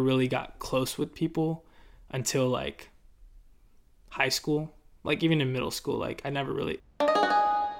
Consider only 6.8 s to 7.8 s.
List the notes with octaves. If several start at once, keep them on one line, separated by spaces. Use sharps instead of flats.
D4
D#5
G#4
F#4
G#4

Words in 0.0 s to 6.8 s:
really got close with people until like high school. Like even in middle school, like I never really.